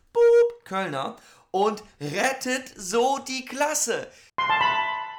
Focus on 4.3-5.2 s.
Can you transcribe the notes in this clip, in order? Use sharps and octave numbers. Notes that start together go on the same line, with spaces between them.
C6
A5
B5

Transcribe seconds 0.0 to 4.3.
Boop Kölner und rettet so die Klasse.